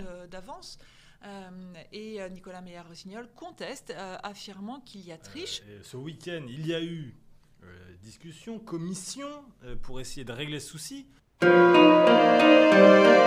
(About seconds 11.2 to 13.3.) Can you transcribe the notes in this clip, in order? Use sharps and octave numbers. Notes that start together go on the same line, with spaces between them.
F3 B4 C#5
D#4
A#3 C5 D5
D#4
G3
A#3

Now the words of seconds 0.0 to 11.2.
de- d'avance. Euh, et Nicolas Meyer-Rossignol conteste, euh, affirmant qu'il y a triche. Euh, ce week-end, il y a eu discussion, commission pour essayer de régler ce souci.